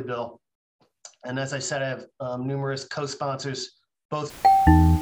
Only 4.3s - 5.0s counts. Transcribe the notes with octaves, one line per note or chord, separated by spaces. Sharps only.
G5
E2 D#4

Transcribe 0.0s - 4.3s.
bill. And as I said, I have um, numerous co sponsors, both